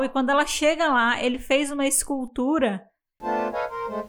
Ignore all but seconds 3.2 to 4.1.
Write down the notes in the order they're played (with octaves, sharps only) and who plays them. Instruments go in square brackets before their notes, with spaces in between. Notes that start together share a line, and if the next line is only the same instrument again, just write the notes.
[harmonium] A3 B3 D4 F4 C5 A5
A4 B4 C#5 D#5 F5 G#5
A#4 C5
G#3 A3 C5